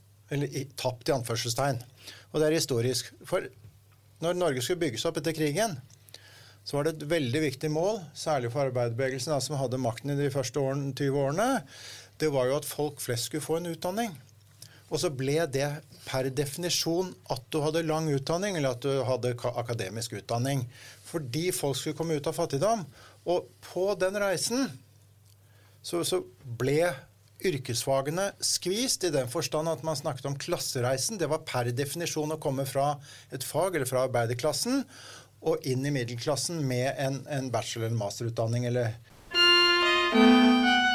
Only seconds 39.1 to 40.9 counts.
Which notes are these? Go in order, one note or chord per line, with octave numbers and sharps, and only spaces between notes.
F4 F6
D#5
A3 B3 G5
F#5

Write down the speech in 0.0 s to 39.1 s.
Eller tapt i anførselstegn. Og det er historisk. For når Norge skulle bygges opp etter krigen, så var det et veldig viktig mål, særlig for arbeiderbevegelsen, som hadde makten i de første årene, 20 årene, det var jo at folk flest skulle få en utdanning. Og så ble det per definisjon at du hadde lang utdanning, eller at du hadde akademisk utdanning. Fordi folk skulle komme ut av fattigdom. Og på den reisen så, så ble yrkesfagene skvist, i den forstand at man snakket om klassereisen. Det var per definisjon å komme fra et fag, eller fra arbeiderklassen, og inn i middelklassen med en, en bachelor- eller masterutdanning eller,